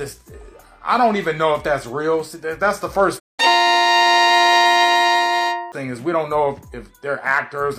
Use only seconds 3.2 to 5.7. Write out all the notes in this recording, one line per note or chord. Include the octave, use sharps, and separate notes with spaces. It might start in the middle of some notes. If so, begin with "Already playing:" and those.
F4 A#5